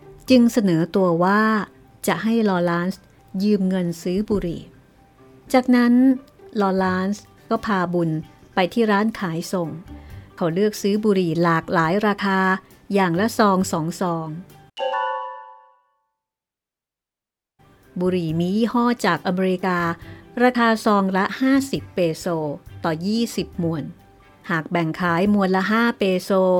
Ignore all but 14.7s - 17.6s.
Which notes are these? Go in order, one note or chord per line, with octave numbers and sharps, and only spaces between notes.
C5 C#5 G5 A5 F7 F#7
A5 B5 C#6 F#6 A6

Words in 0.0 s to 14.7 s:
จึงเสนอตัวว่าจะให้ลอรานส์ยืมเงินซื้อบุหรี่จากนั้นลอรานส์ก็พาบุญไปที่ร้านขายส่งเขาเลือกซื้อบุหรี่หลากหลายราคาอย่างละซองสองซอง